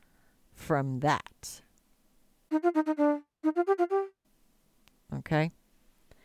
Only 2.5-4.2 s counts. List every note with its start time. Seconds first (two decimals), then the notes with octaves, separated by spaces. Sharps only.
2.51 D#4
2.63 F4
2.75 D#4
2.86 D#4
2.97 D4
3.44 D#4
3.56 F4
3.67 G4
3.78 F4
3.90 G4